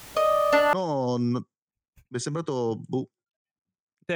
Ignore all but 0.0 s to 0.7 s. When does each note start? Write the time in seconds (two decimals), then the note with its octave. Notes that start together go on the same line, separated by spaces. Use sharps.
0.16 D5 D#5
0.53 D4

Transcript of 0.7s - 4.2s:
ho... Non, mi è sembrato... Buh. Te,